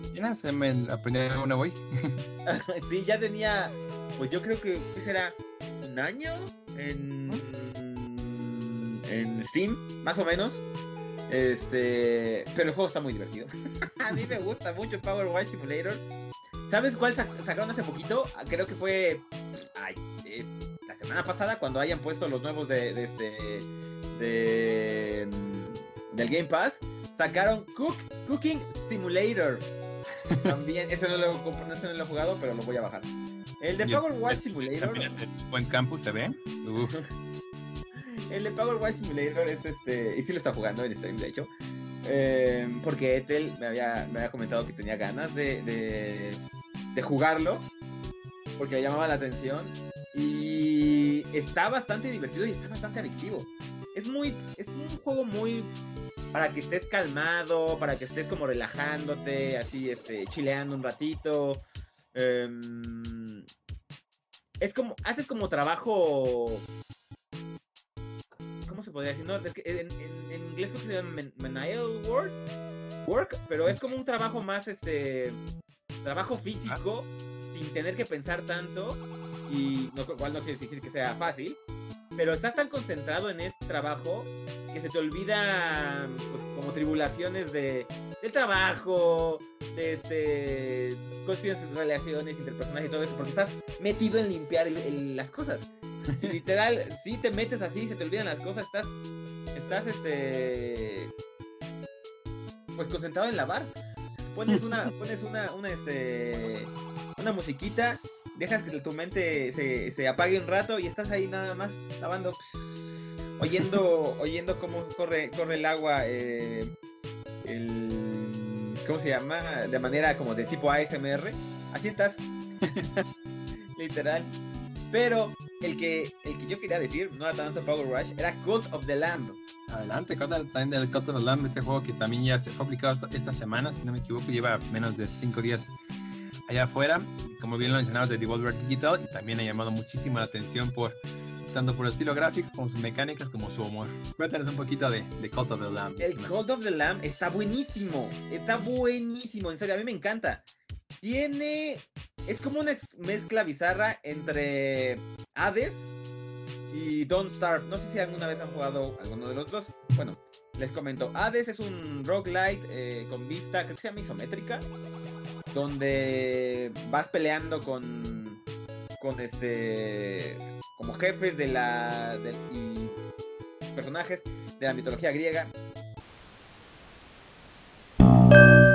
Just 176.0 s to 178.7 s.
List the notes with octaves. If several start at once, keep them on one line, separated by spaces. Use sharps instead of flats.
B1
D5 G6